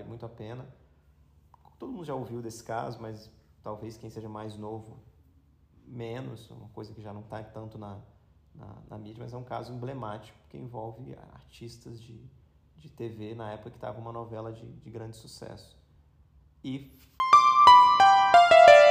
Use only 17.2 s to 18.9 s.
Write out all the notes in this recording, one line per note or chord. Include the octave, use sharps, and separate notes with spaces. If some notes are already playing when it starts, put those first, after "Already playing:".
Already playing: C6
D6
B5
G5
F5
E5
D5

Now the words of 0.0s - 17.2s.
muito a pena. Todo mundo já ouviu desse caso, mas talvez quem seja mais novo, menos, uma coisa que já não está tanto na, na, na, mídia, mas é um caso emblemático que envolve artistas de, de TV na época que estava uma novela de, de grande sucesso. E